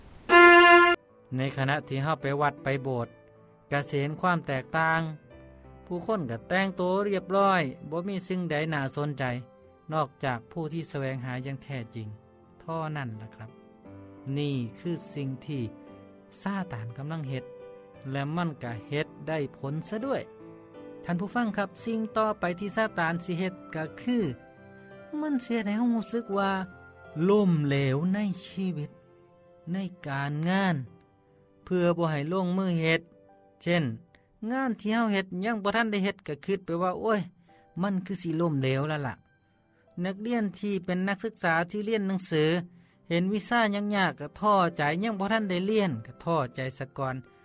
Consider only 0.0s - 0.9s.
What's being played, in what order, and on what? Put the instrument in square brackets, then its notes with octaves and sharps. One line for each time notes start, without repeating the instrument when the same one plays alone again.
[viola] F4